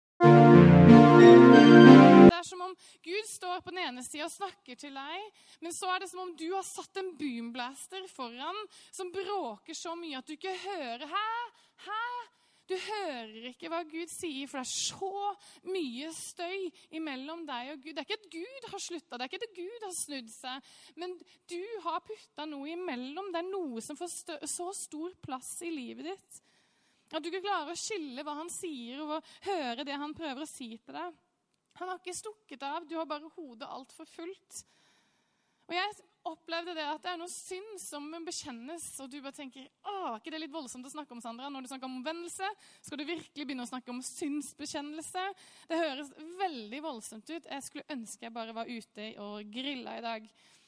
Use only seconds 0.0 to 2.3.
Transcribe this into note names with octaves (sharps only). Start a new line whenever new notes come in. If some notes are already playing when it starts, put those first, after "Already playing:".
D3 A#3 F4
F2 D3 F3
D3 A#3 F4
C3 A#3 F4 A#6
D3 A#3 F4 G6
D3 G3 C4 F4 G6